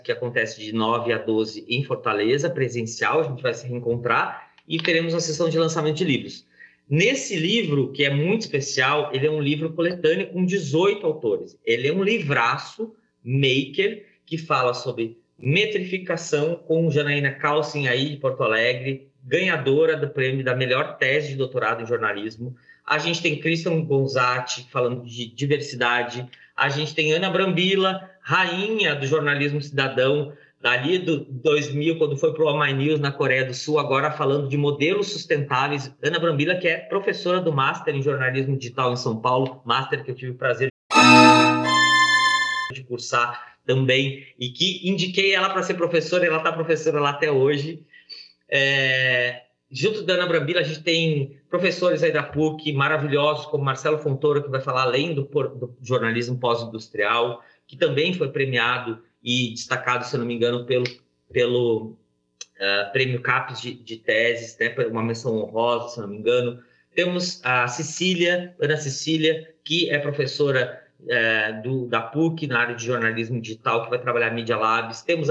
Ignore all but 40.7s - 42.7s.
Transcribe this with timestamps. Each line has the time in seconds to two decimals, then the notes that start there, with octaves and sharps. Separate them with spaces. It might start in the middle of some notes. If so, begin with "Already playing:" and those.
40.93 B2 B3 D#4 A5 D#6 E6
41.64 C6 A6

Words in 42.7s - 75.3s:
de cursar também, e que indiquei ela para ser professora, ela está professora lá até hoje. É, junto da Ana Brambila, a gente tem professores aí da PUC maravilhosos, como Marcelo Fontoura, que vai falar além do, do jornalismo pós-industrial, que também foi premiado e destacado, se não me engano, pelo, pelo uh, prêmio CAPES de, de teses, né, uma menção honrosa, se não me engano. Temos a Cecília, Ana Cecília, que é professora uh, do, da PUC na área de jornalismo digital, que vai trabalhar Media Labs. Temos